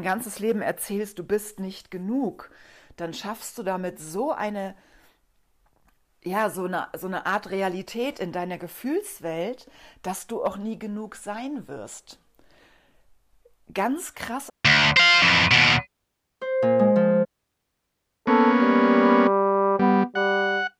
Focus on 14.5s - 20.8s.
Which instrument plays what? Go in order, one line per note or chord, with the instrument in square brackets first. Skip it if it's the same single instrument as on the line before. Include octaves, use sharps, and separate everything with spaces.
[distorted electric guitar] D2
C5 F5
F2 E3
D#2 B2
[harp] C5
A#2
G#3
F3
[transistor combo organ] A#3 B3 C#4 [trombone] A4
[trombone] G3
[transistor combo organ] G3 [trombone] B3
[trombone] G3 [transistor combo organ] F#5